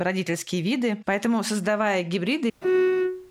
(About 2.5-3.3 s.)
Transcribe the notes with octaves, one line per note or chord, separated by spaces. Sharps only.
F#4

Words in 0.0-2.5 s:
родительские виды, поэтому создавая гибриды,